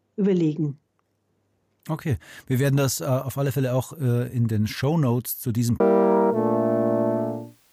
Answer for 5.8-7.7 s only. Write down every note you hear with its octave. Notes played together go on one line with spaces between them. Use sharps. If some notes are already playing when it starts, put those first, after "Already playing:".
Already playing: G3 A#3 E4 A#4
A#2 A3 D4